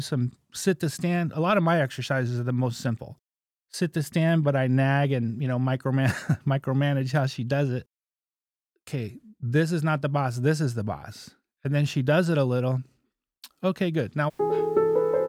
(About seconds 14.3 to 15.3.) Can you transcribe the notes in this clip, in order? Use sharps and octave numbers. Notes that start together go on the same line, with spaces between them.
E3 G#4
A4
G#4
E3 A4
B4
C5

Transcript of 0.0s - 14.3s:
some sit to stand. A lot of my exercises are the most simple sit to stand, but I nag and you know microman micromanage how she does it. Okay, this is not the boss. This is the boss. And then she does it a little. Okay, good. Now